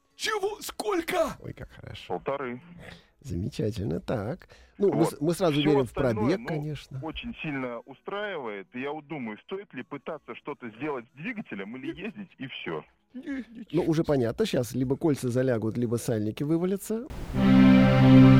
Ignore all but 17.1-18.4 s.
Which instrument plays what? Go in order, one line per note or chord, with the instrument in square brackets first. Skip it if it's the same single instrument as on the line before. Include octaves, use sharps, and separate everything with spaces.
[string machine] C3 G3 C4